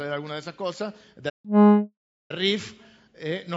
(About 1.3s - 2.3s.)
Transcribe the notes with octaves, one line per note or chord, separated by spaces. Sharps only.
G#3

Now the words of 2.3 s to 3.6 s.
Riff, eh, no